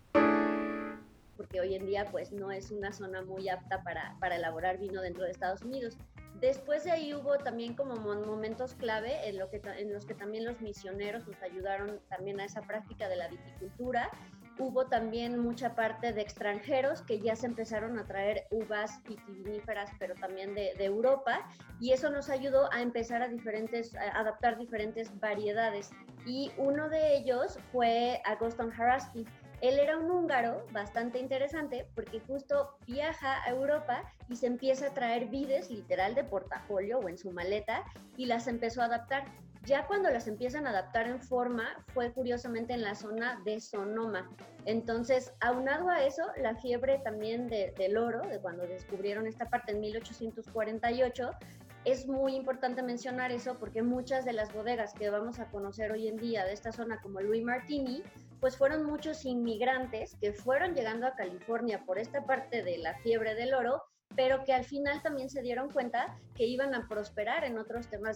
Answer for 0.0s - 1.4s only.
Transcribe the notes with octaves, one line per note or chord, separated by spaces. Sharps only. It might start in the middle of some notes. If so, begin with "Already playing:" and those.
A3 C#4 D4 E4 G#4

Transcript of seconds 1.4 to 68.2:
porque hoy en día pues no es una zona muy apta para, para elaborar vino dentro de Estados Unidos. Después de ahí hubo también como momentos clave en, los que también los misioneros nos ayudaron también a esa práctica de la viticultura. Hubo también mucha parte de extranjeros que ya se empezaron a traer uvas vitiviníferas, pero también de, de Europa, y eso nos ayudó a empezar a, diferentes, a adaptar diferentes variedades. Y uno de ellos fue Agoston Haraski, él era un húngaro bastante interesante porque justo viaja a Europa y se empieza a traer vides literal de portafolio o en su maleta y las empezó a adaptar. Ya cuando las empiezan a adaptar en forma fue curiosamente en la zona de Sonoma. Entonces, aunado a eso, la fiebre también del oro, de cuando descubrieron esta parte en 1848, es muy importante mencionar eso porque muchas de las bodegas que vamos a conocer hoy en día de esta zona como Louis Martini, pues fueron muchos inmigrantes que fueron llegando a California por esta parte de la fiebre del oro pero que al final también se dieron cuenta que iban a prosperar en otros temas